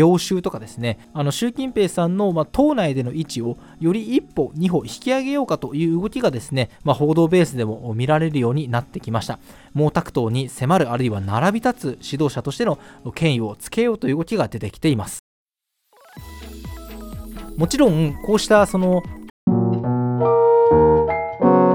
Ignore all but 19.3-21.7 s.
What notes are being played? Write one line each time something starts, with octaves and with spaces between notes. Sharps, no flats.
A#2 F#3
B2
A#4 E5 G5 D6
D#2
E5 G#5 C7
C#3 F#3 B3 C5